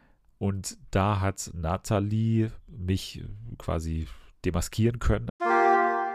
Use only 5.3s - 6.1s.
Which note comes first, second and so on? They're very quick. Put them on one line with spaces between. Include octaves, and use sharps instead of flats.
F4 A#3 G4